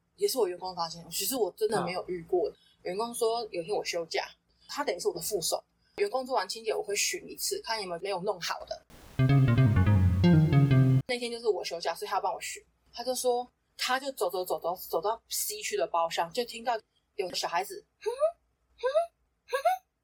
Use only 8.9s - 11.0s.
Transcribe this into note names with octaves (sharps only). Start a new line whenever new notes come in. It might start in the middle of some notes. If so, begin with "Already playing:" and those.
C3
C#3
C3
A#2
C3
G#2
F#2
G#2
F#2
F2
F#2
F3
D#3
C#3
C3